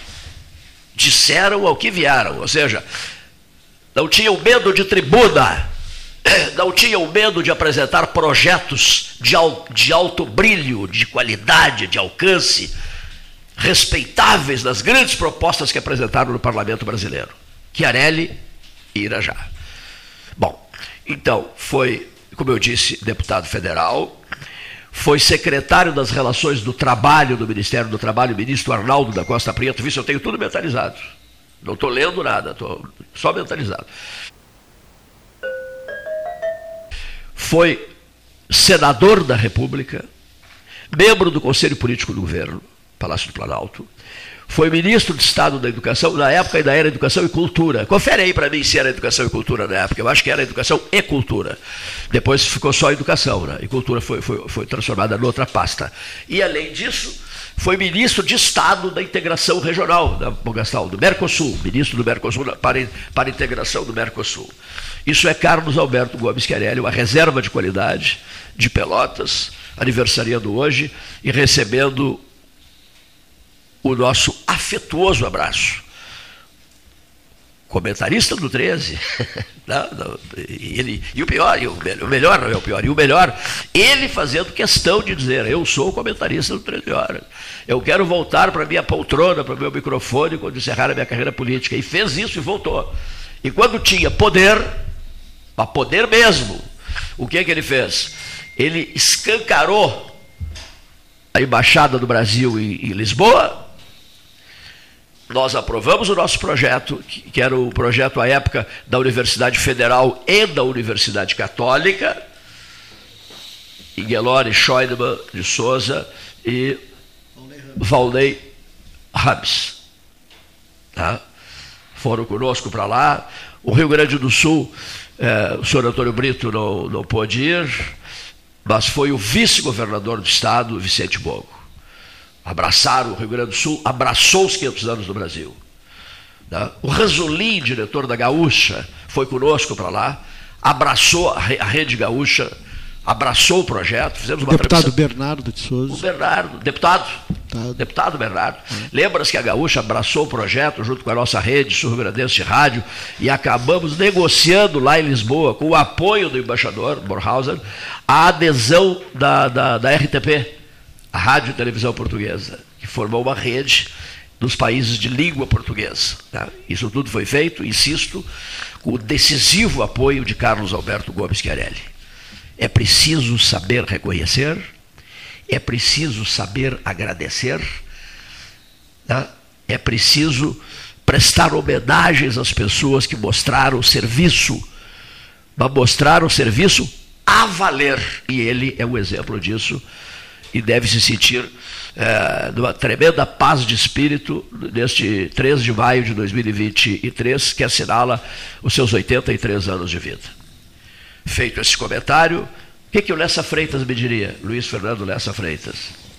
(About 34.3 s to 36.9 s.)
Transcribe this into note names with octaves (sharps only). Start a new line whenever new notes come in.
C5
D5
D#5
F5
E5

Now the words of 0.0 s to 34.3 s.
Disseram ao que vieram, ou seja, não tinham medo de tribuna não tinham medo de apresentar projetos de, de alto brilho, de qualidade, de alcance, respeitáveis nas grandes propostas que apresentaram no parlamento brasileiro. Chiarelli e Irajá. Bom, então, foi, como eu disse, deputado federal, foi secretário das Relações do Trabalho do Ministério do Trabalho, ministro Arnaldo da Costa Prieto, visto eu tenho tudo mentalizado. Não estou lendo nada, estou só mentalizado.